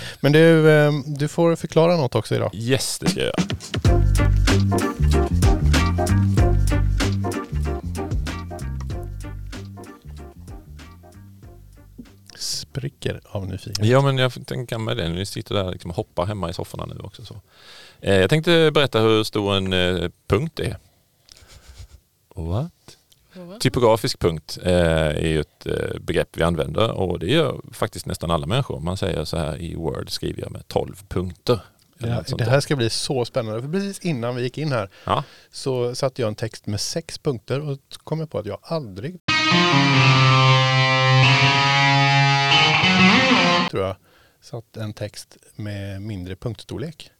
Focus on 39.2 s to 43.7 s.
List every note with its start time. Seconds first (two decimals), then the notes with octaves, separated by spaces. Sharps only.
39.29 D#4
39.51 F3
39.72 C#3
39.93 C3
41.23 C#3
42.51 D#3
42.83 F#3
42.99 F#3
43.15 C4
43.37 F3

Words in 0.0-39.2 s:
men du, eh, du får förklara något också idag. Yes, det ska jag göra. Spricker av nyfikenhet. Ja, men jag tänker mig det. Ni sitter där liksom och hoppar hemma i sofforna nu också. Så. Eh, jag tänkte berätta hur stor en eh, punkt är. What? Typografisk punkt eh, är ju ett begrepp vi använder och det gör faktiskt nästan alla människor. Man säger så här i Word skriver jag med 12 punkter. Ja, det här ska bli så spännande. För precis innan vi gick in här Ja. så satte jag en text med sex punkter och kom jag på att jag aldrig